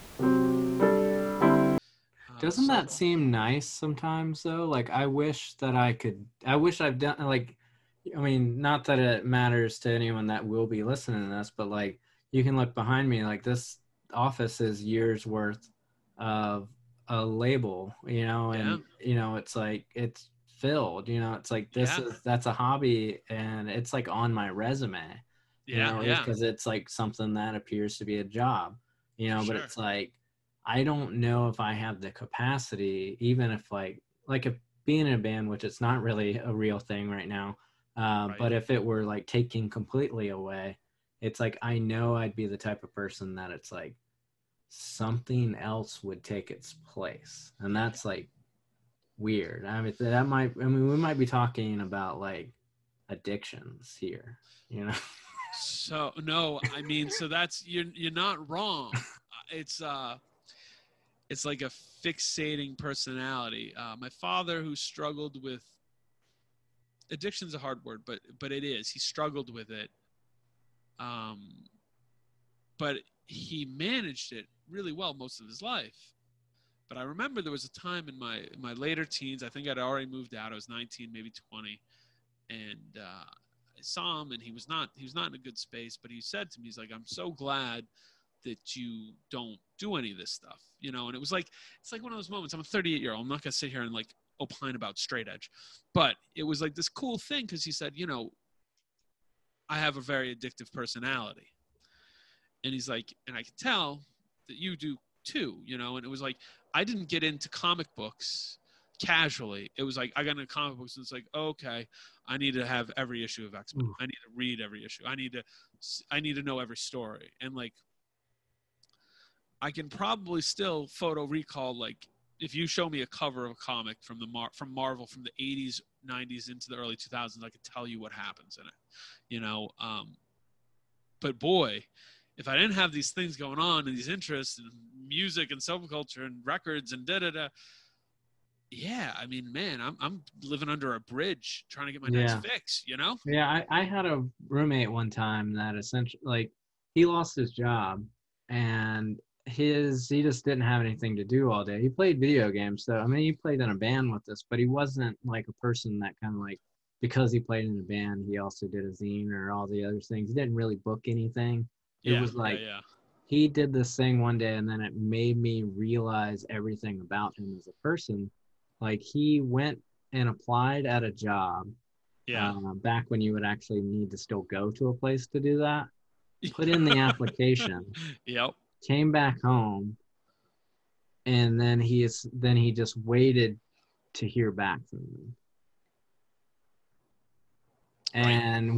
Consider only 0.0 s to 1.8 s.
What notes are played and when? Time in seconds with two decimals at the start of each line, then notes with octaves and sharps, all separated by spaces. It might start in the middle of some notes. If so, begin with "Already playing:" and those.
0.19 C3 F#3 C4
0.80 G3 D4 A4
1.41 D3 G3 C4 E4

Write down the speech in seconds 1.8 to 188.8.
uh, Doesn't so, that seem nice sometimes though? Like I wish that I could I wish I've done like I mean, not that it matters to anyone that will be listening to this, but like you can look behind me like this office is years worth of a label, you know, and yeah. you know, it's like it's filled, you know, it's like this yeah. is that's a hobby and it's like on my resume. Yeah, you know, yeah. because it's like something that appears to be a job, you know, sure. but it's like I don't know if I have the capacity, even if like like if being in a band, which it's not really a real thing right now, uh, right. but if it were like taking completely away, it's like I know I'd be the type of person that it's like something else would take its place, and that's like weird. I mean, that might. I mean, we might be talking about like addictions here, you know. So no, I mean, so that's you're you're not wrong. It's uh it's like a fixating personality. Uh, my father, who struggled with addiction's a hard word, but but it is. He struggled with it, um, but he managed it really well most of his life. But I remember there was a time in my in my later teens. I think I'd already moved out. I was 19, maybe 20, and uh, I saw him, and he was not he was not in a good space. But he said to me, "He's like, I'm so glad." that you don't do any of this stuff, you know? And it was like, it's like one of those moments. I'm a 38 year old. I'm not to sit here and like opine about straight edge, but it was like this cool thing because he said, you know, I have a very addictive personality. And he's like, and I can tell that you do too, you know? And it was like, I didn't get into comic books casually. It was like I got into comic books and it's like, okay, I need to have every issue of X Men. I need to read every issue. I need to, I need to know every story. And like I can probably still photo recall like if you show me a cover of a comic from the Mar- from Marvel from the 80s, 90s into the early 2000s, I could tell you what happens in it. You know, um, but boy, if I didn't have these things going on and these interests and music and subculture and records and da da da, yeah, I mean, man, I'm I'm living under a bridge trying to get my Yeah. next fix. You know? Yeah, I, I had a roommate one time that essentially like he lost his job and his he just didn't have anything to do all day. He played video games, so I mean he played in a band with us, but he wasn't like a person that kind of like because he played in a band, he also did a zine or all the other things. He didn't really book anything. It yeah, was like yeah, yeah. he did this thing one day and then it made me realize everything about him as a person. Like he went and applied at a job yeah. uh, back when you would actually need to still go to a place to do that. Put in the application, yep. came back home, and then he is then he just waited to hear back from me. And